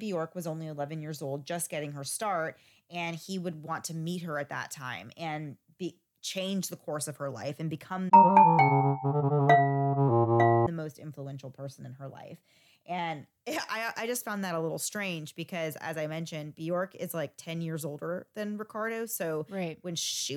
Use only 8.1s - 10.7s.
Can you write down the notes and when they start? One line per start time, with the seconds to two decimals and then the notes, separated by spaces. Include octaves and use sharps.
8.13 G3 A#5
8.24 F3
8.29 G3
8.37 A5
8.44 E3
8.59 C#3 G5
8.70 C#3
8.82 C#3
9.04 C#3
9.13 D3
9.22 C#3
9.30 D3
9.39 C#3
9.47 D3 F5
9.56 C#3
9.95 C#3
10.10 A#2
10.25 A#2
10.40 F5